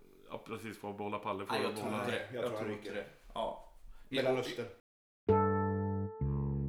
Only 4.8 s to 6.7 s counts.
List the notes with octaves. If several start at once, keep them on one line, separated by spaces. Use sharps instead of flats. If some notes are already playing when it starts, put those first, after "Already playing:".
G2 A4
C#2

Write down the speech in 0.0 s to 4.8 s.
Ja, precis. Får behålla Palle. Får Nej, jag tror behålla... inte det. Jag Jag, tror inte ryker. det. Ja. Mellanöstern.